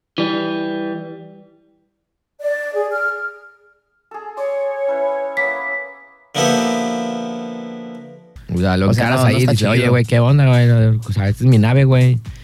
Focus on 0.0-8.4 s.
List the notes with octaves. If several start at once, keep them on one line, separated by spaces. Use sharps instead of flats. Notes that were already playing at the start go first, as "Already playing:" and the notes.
E3 G3
D5
G#4
F6
G#4 A4
C#5 D5 C6
C#4 E4 B4
A#3 B3 E4 B6
D3 F3 A#3 B3 E4 G4